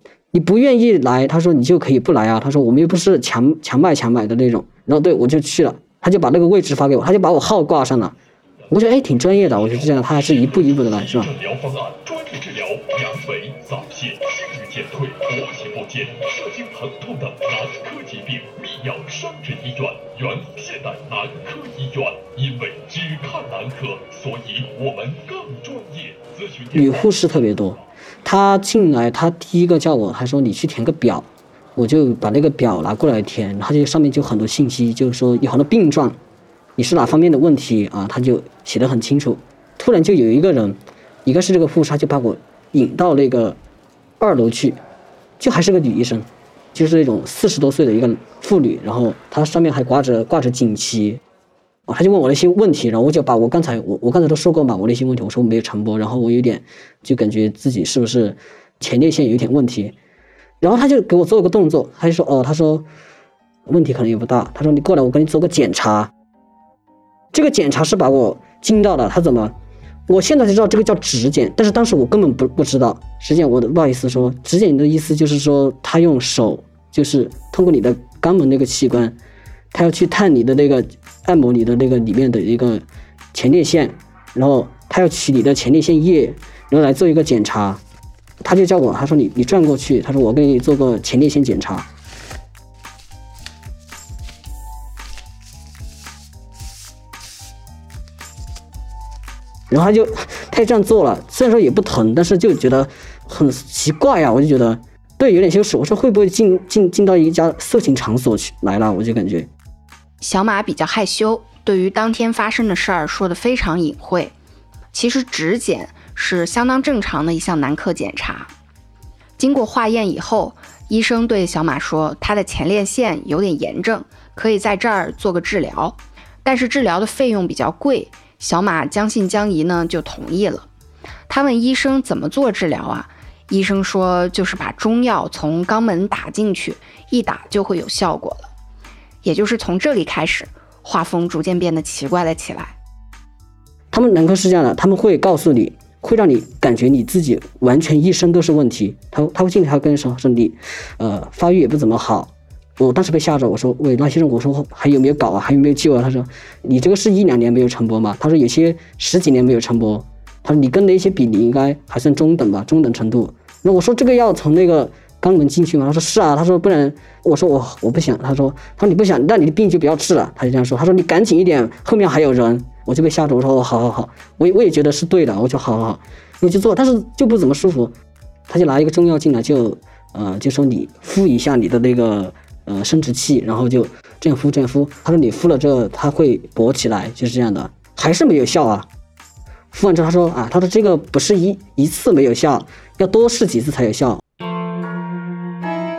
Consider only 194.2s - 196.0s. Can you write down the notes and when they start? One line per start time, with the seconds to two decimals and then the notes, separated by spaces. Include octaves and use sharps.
194.40 F3 A3 B4 C6
194.82 A#4 C#5
195.62 D#4 E4 G#5 A#5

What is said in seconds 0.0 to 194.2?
你不愿意来，他说你就可以不来啊。他说我们又不是强强卖强买的那种。然后对我就去了，他就把那个位置发给我，他就把我号挂上了。我觉得哎挺专业的，我觉得这样他还是一步一步的来，是吧？疗方案，专业治疗阳痿、早泄、性欲减退、勃起不坚、射精疼痛等男科疾病，泌尿生殖医院原现代男科医院。因为只看男科，所以我们更专业。咨询女护士特别多。她进来，她第一个叫我，还说你去填个表，我就把那个表拿过来填，然后就上面就很多信息，就是说有很多病状，你是哪方面的问题啊？他就写的很清楚。突然就有一个人，一个是这个护士，他就把我引到那个二楼去，就还是个女医生，就是那种四十多岁的一个妇女，然后她上面还挂着挂着锦旗，哦，她就问我那些问题，然后我就把我刚才我我刚才都说过嘛，我那些问题我说我没有传播，然后我有点就感觉自己是不是前列腺有点问题，然后他就给我做了个动作，他就说哦，他说问题可能也不大，他说你过来我给你做个检查，这个检查是把我惊到了，他怎么？我现在才知道这个叫指检，但是当时我根本不不知道。实际上我的不好意思说，指检的意思就是说，他用手就是通过你的肛门那个器官，他要去探你的那个按摩你的那个里面的一个前列腺，然后他要取你的前列腺液，然后来做一个检查。他就叫我，他说你你转过去，他说我给你做个前列腺检查。然后他就他就这样做了，虽然说也不疼，但是就觉得很奇怪呀、我就觉得对有点羞耻。我说会不会进进进到一家色情场所去来了？我就感觉小马比较害羞，对于当天发生的事儿说的非常隐晦。其实指检是相当正常的一项男科检查。经过化验以后，医生对小马说，他的前列腺有点炎症，可以在这儿做个治疗，但是治疗的费用比较贵。小马将信将疑呢，就同意了。他问医生怎么做治疗啊？医生说就是把中药从肛门打进去，一打就会有效果了。也就是从这里开始，画风逐渐变得奇怪了起来。他们男科是这样的，他们会告诉你，会让你感觉你自己完全一身都是问题。他他会进来，他会跟你说说你，呃，发育也不怎么好。我当时被吓着，我说喂，那先生，我说还有没有搞啊？还有没有救啊？他说你这个是一两年没有晨勃吗？他说有些十几年没有晨勃。他说你跟那些比，你应该还算中等吧，中等程度。那我说这个要从那个肛门进去吗？他说是啊。他说不然，我说我我不想。他说他说你不想，那你的病就不要治了。他就这样说。他说你赶紧一点，后面还有人。我就被吓着，我说哦，好好好，我我也觉得是对的，我就好好好，我就做，但是就不怎么舒服。他就拿一个中药进来，就呃就说你敷一下你的那个呃生殖器，然后就这样敷这样敷。他说你敷了之后它会勃起来，就是这样的，还是没有效啊。敷完之后他说啊，他说这个不是一一次没有效，要多试几次才有效。